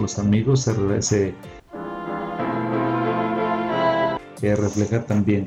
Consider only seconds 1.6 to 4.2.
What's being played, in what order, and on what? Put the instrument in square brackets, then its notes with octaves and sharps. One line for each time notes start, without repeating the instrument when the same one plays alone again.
[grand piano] F2 E3 G#3 D4 [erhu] F4
[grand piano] F2 E3 G#3 D4
B2 A3 C4 E4 G#4
[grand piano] B2 A3 C4 E4 G#4 [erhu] F4
[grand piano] F3 A3 E4 A4
[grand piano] F3 A3 E4 A4 [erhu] F4
[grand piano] E2 C3 F3 G#3 [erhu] E4
[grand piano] C3